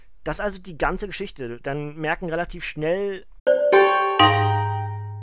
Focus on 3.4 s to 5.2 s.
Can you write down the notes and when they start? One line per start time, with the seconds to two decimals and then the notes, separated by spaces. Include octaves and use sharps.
3.47 C5 D5
3.72 G4 A4 C#5 G5 C6 C#6
4.19 G#2 D#4 F5 G5 A#5